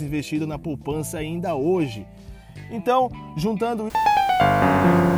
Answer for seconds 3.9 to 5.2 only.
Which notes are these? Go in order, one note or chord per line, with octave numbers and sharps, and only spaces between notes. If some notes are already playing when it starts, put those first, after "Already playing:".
A5
G#5
G5
F#5
G1 F5
F#2
F3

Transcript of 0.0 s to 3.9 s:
investidos na poupança ainda hoje? Então, juntando